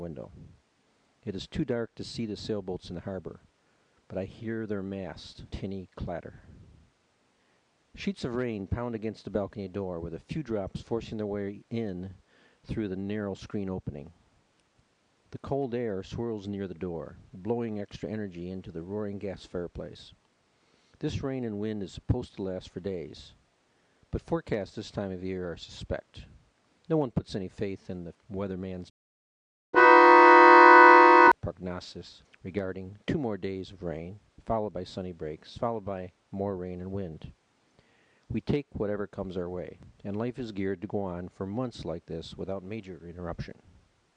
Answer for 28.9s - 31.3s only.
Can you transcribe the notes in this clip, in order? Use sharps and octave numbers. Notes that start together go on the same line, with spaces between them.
D#4 F4 F#4 B4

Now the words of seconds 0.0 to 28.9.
window. It is too dark to see the sailboats in the harbor, but I hear their masts tinny clatter. Sheets of rain pound against the balcony door, with a few drops forcing their way in through the narrow screen opening. The cold air swirls near the door, blowing extra energy into the roaring gas fireplace. This rain and wind is supposed to last for days, but forecasts this time of year are suspect. No one puts any faith in the weatherman's